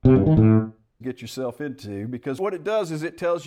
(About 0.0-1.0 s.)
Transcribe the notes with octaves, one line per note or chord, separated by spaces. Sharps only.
C3
G2
D#3
A2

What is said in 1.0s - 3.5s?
get yourself into because what it does is it tells